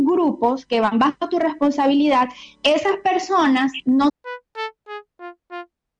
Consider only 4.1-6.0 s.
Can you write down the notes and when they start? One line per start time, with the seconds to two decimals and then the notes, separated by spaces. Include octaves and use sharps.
4.25 B4
4.57 A4
4.88 G#4
5.20 F4
5.51 F4